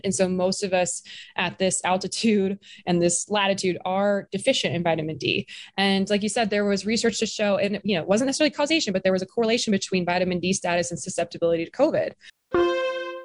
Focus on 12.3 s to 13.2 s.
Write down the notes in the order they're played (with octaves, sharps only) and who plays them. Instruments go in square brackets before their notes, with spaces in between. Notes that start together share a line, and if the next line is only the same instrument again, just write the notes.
[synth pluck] F4 [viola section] C5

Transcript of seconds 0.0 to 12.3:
And so most of us at this altitude and this latitude are deficient in vitamin D. And like you said, there was research to show, and you know, it wasn't necessarily causation, but there was a correlation between vitamin D status and susceptibility to COVID.